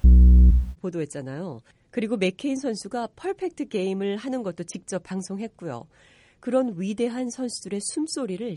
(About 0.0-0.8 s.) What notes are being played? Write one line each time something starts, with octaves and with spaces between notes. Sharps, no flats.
B1